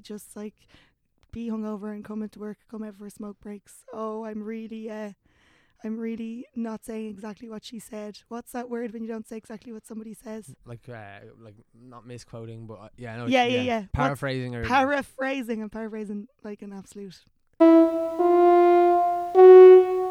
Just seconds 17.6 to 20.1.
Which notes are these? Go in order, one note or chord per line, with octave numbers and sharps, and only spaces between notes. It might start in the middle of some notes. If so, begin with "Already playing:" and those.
Already playing: E4
F4
F#4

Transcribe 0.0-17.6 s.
Just like be hungover and come into work, come out for smoke breaks. Oh, I'm really, uh, I'm really not saying exactly what she said. What's that word when you don't say exactly what somebody says? Like, uh, like not misquoting, but uh, yeah, I know. Yeah, yeah, yeah. What's- Paraphrasing or Paraphrasing. I'm paraphrasing like an absolute.